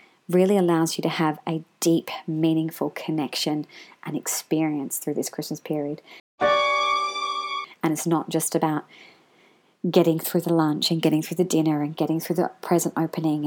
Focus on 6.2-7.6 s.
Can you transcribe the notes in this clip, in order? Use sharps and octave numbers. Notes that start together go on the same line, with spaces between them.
G4 D5 F#5 G#5 C#6 D6
C#6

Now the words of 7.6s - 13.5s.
And it's not just about getting through the lunch and getting through the dinner and getting through the present opening